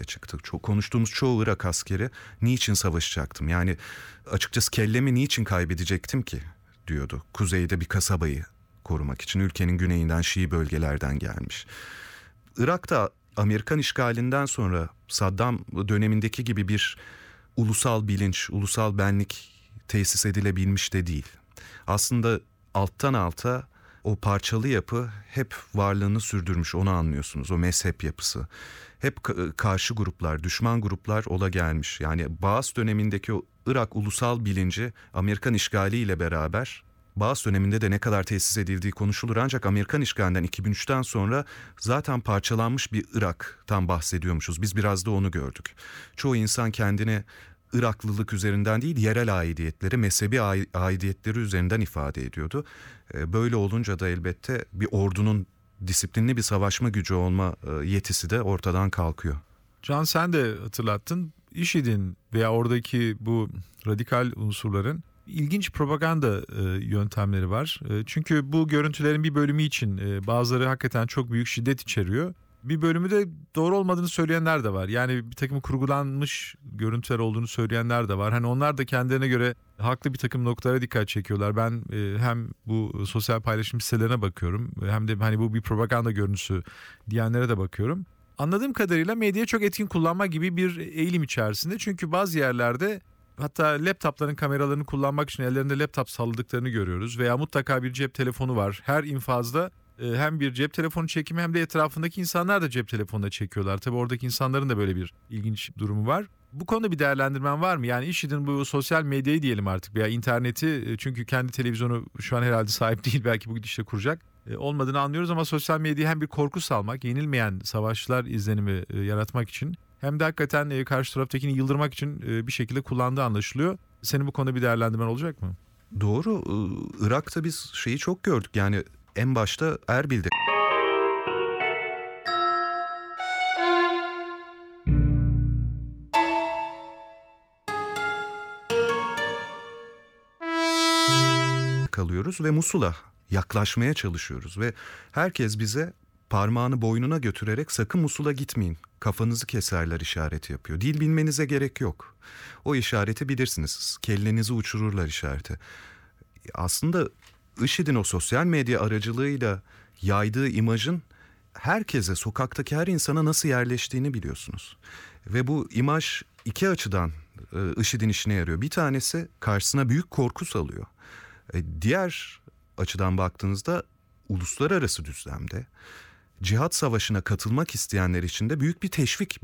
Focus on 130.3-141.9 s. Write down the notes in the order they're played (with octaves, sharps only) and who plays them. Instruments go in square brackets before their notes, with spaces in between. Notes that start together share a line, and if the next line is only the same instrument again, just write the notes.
[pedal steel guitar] A#5
G#4 C#5 D#5
E4 G4 A#4 C6
F#4 A#4
A4 E5 F#5
[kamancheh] F4 [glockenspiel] E6 G#6 A#6
[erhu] F#5
F4
[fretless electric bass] A#1 D3
[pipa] E4 C#5 A5 A#5
[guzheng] G#4
F5
A#3
C#5
D5
[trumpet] E4
[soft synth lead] C3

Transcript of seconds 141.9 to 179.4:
kalıyoruz ve Musul'a yaklaşmaya çalışıyoruz ve herkes bize parmağını boynuna götürerek sakın Musul'a gitmeyin. Kafanızı keserler işareti yapıyor. Dil bilmenize gerek yok. O işareti bilirsiniz. Kellenizi uçururlar işareti. Aslında IŞİD'in o sosyal medya aracılığıyla yaydığı imajın herkese, sokaktaki her insana nasıl yerleştiğini biliyorsunuz. Ve bu imaj iki açıdan IŞİD'in işine yarıyor. Bir tanesi karşısına büyük korku salıyor. E, diğer açıdan baktığınızda uluslararası düzlemde cihat savaşına katılmak isteyenler için de büyük bir teşvik,